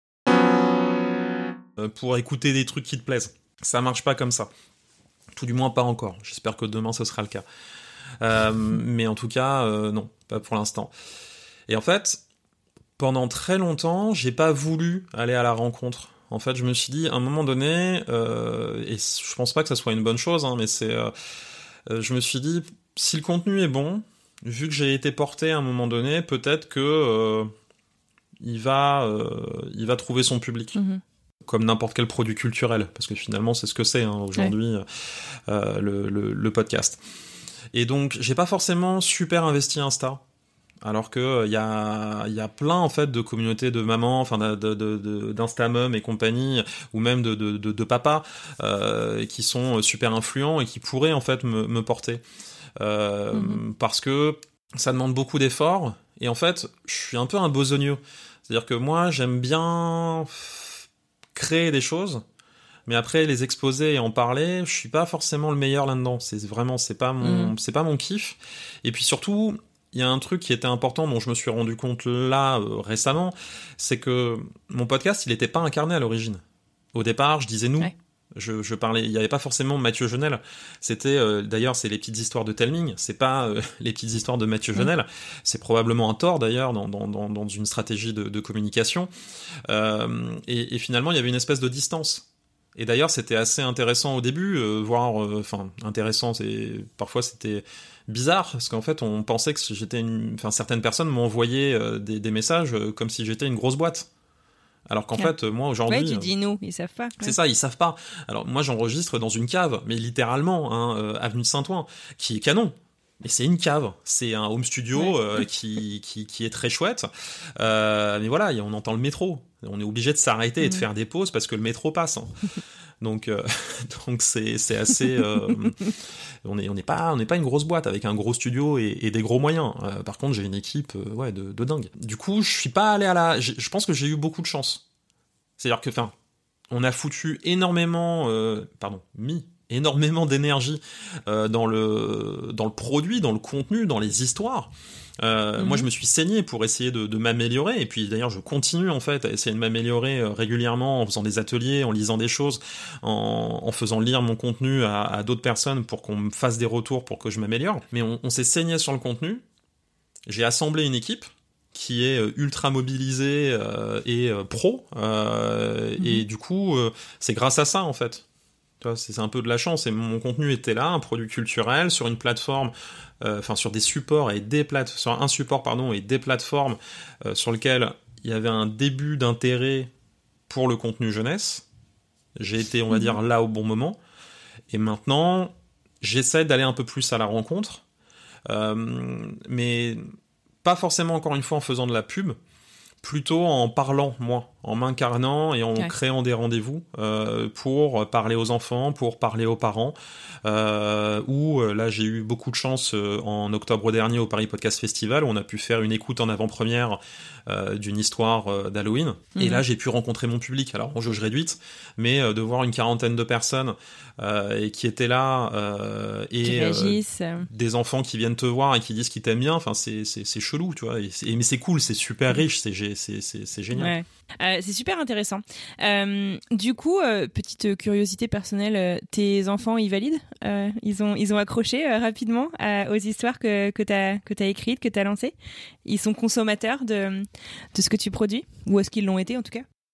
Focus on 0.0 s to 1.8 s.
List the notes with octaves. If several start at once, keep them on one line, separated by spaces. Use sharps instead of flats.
F3 F#3 B3 C#4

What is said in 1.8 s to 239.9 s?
pour écouter des trucs qui te plaisent. Ça marche pas comme ça, tout du moins pas encore. J'espère que demain ce sera le cas, mais en tout cas non, pas pour l'instant. Et en fait, pendant très longtemps, j'ai pas voulu aller à la rencontre en fait, je me suis dit, à un moment donné, euh, et je pense pas que ça soit une bonne chose, hein, mais c'est, euh, euh, je me suis dit, si le contenu est bon, vu que j'ai été porté à un moment donné, peut-être que il va, il va trouver son public. Mhm. Comme n'importe quel produit culturel, parce que finalement c'est ce que c'est hein, aujourd'hui le, le, podcast. Et donc j'ai pas forcément super investi Insta alors que il euh, y a, plein en fait de communautés de mamans, enfin d'instamum et compagnie, ou même de, de, papas euh, qui sont super influents et qui pourraient en fait me, porter. Euh, mhm. Parce que ça demande beaucoup d'efforts et en fait je suis un peu un besogneux. C'est-à-dire que moi j'aime bien créer des choses, mais après les exposer et en parler, je suis pas forcément le meilleur là-dedans. C'est vraiment c'est pas mon mhm. c'est pas mon kiff. Et puis surtout, il y a un truc qui était important dont je me suis rendu compte là euh, récemment, c'est que mon podcast, il n'était pas incarné à l'origine. Au départ, je disais nous. Je, parlais, il n'y avait pas forcément Mathieu Genel. C'était euh, d'ailleurs, c'est les petites histoires de Telming. C'est pas euh, les petites histoires de Mathieu Genel. C'est probablement un tort d'ailleurs dans, dans, une stratégie de, communication. Et, et, finalement, il y avait une espèce de distance. Et d'ailleurs, c'était assez intéressant au début, voire, enfin, intéressant. C'est parfois c'était bizarre parce qu'en fait on pensait que j'étais une enfin certaines personnes envoyé euh, des, des, messages euh, comme si j'étais une grosse boîte. Alors qu'en fait moi aujourd'hui ouais, tu dis nous ils savent pas c'est ça ils savent pas. Alors moi j'enregistre dans une cave mais littéralement hein, euh, avenue de Saint-Ouen qui est canon mais c'est une cave, c'est un home studio qui, qui, qui, est très chouette. Euh, mais voilà, on entend le métro. On est obligé de s'arrêter et de mm. faire des pauses parce que le métro passe. Hein. Donc euh, donc c'est c'est assez euh, on est on n'est pas on n'est pas une grosse boîte avec un gros studio et, et des gros moyens. Euh, par contre, j'ai une équipe ouais de, de dingue. Du coup, je suis pas allé à la je pense que j'ai eu beaucoup de chance. C'est-à-dire que enfin, on a foutu énormément pardon, mis énormément d'énergie dans le dans le produit, dans le contenu, dans les histoires. Euh, Moi, je me suis saigné pour essayer de, de m'améliorer. Et puis, d'ailleurs, je continue en fait à essayer de m'améliorer euh, régulièrement en faisant des ateliers, en lisant des choses, en, en faisant lire mon contenu à, à d'autres personnes pour qu'on me fasse des retours pour que je m'améliore. Mais on, on s'est saigné sur le contenu. J'ai assemblé une équipe qui est euh, ultra mobilisée euh, et pro. Et mhm. du coup, c'est grâce à ça en fait c'est un peu de la chance. Et mon contenu était là, un produit culturel sur une plateforme, euh, enfin sur des supports et des plate sur un support pardon et des plateformes euh, sur lequel il y avait un début d'intérêt pour le contenu jeunesse. J'ai été, on va dire, là au bon moment. Et maintenant, j'essaie d'aller un peu plus à la rencontre, euh, mais pas forcément encore une fois en faisant de la pub plutôt en parlant moi, en m'incarnant et en créant des rendez-vous euh, pour parler aux enfants, pour parler aux parents. Euh, où euh, là j'ai eu beaucoup de chance euh, en octobre dernier au Paris Podcast Festival, où on a pu faire une écoute en avant-première d'une histoire d'Halloween. Et mhm. là j'ai pu rencontrer mon public. Alors en jauge réduite, mais de voir une quarantaine de personnes et qui étaient là et des enfants qui viennent te voir et qui disent qu'ils t'aiment bien. Enfin c'est c'est chelou, tu vois. Et mais c'est cool, c'est super mhm. riche, c'est c'est génial. Euh, c'est super intéressant. Euh, du coup, euh, petite curiosité personnelle, tes enfants ils valident Ils ont ils ont accroché rapidement aux histoires que que t'as que t'as écrites, que t'as lancées. Ils sont consommateurs de de ce que tu produis ou est-ce qu'ils l'ont été en tout cas?